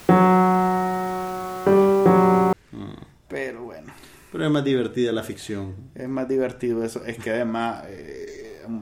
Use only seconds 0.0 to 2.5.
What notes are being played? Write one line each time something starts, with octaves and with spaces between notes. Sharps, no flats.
F#3
G3
F#3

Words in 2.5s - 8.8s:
Mm. Pero bueno. Pero es más divertida la ficción. Es más divertido eso. Es que además, eh,